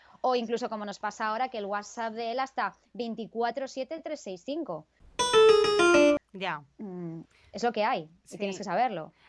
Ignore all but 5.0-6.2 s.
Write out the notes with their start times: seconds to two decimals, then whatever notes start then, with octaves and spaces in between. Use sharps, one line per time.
5.19 B4
5.34 A4
5.49 G#4
5.64 G#4
5.79 F4
5.94 D4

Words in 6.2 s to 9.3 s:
Ya. Mm, es lo que hay y tienes que saberlo.